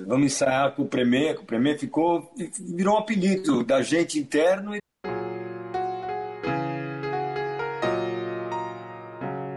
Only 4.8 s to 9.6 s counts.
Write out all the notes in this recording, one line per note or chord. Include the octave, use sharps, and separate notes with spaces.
A#2 F#3 G#4
F#4
F#4
G#4
C#3 E3 G#4
G#4
F#4
G#4
A#4
A#2 F#3 D#5
A#5
C#3 F#3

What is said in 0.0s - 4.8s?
Vamos ensaiar com o Premier, o Premier ficou virou um apelido da gente interno e